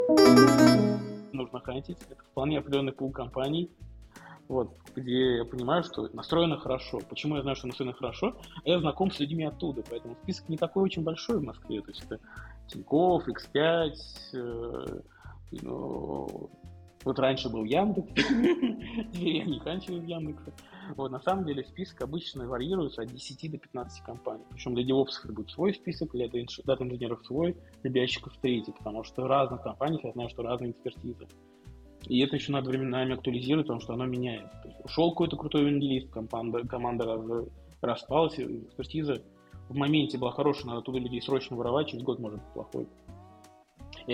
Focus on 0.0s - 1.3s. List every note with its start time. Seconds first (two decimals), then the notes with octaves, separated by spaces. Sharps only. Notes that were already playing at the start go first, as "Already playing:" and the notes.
Already playing: B4
0.09 D#4
0.17 G4
0.25 B2 E4
0.36 G4
0.41 C#4
0.47 E4
0.58 B2 D#4
0.67 E4
0.75 G#3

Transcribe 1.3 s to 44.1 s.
нужно хантить. Это вполне определенный пул компаний, вот, где я понимаю, что настроено хорошо. Почему я знаю, что настроено хорошо? Я знаком с людьми оттуда, поэтому список не такой очень большой в Москве. То есть это Тинькофф, X5, э, ну, вот раньше был Яндекс, теперь я не кончаю в Яндексе. Вот, на самом деле список обычно варьируется от 10 до 15 компаний. Причем для девопсов будет свой список, для дата-инженеров свой, для биощиков третий, потому что в разных компаниях я знаю, что разные экспертизы. И это еще надо временами актуализировать, потому что оно меняется. Ушел какой-то крутой венгелист, команда, команда распалась, экспертиза в моменте была хорошая, надо оттуда людей срочно воровать, через год может быть плохой. И